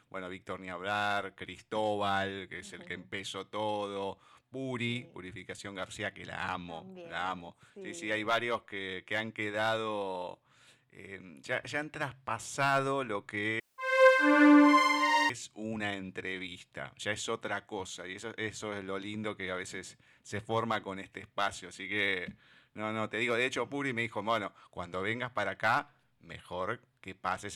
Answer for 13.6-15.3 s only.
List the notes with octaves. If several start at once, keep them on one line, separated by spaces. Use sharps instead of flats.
C5
D4
C6
A#5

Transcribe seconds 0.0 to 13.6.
Bueno, Víctor Niablar, Cristóbal, que es el que empezó todo. Puri, Purificación García, que la amo, la amo. Sí. sí, hay varios que, que han quedado Em, ya, han traspasado lo que